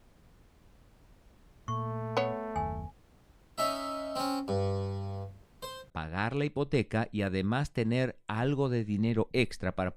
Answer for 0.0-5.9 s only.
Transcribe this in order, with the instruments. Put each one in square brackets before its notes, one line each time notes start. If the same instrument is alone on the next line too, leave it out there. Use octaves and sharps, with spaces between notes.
[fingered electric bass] A#2 [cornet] A3 [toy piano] C#6
[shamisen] B3 C#5
[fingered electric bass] F#1 D#2 [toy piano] G#5
[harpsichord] C#4 D#4 E5
C4 C#4
G2
C5